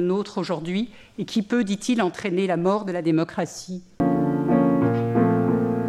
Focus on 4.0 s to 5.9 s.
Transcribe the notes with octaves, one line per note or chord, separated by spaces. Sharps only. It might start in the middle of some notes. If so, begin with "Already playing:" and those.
Already playing: D3 F3 A#3 C#4
D3
F3 A#3 C#4
A#2
F3 A3 C4
A#2